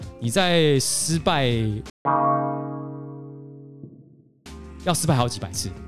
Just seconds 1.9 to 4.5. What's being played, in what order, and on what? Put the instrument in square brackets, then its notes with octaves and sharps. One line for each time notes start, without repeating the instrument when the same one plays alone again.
[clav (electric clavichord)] C#3 A#3 D#4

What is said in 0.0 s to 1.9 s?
你在失败